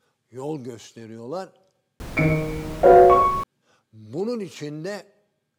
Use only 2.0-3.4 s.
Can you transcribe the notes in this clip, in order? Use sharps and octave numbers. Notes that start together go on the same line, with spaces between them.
D#3 C#7 D7
F#4 B4 C#5 F5
C#6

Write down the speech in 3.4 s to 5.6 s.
Bunun içinde